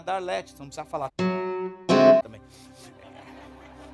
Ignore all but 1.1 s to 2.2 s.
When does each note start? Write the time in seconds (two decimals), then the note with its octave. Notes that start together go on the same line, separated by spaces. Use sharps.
1.19 F#3
1.89 D3 G#3 A3 C4 F#4